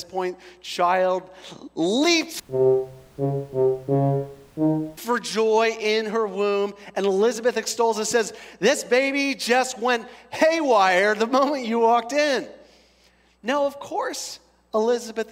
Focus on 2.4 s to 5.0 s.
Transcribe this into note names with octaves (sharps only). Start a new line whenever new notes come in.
C3
C#3
C3
C#3
D#3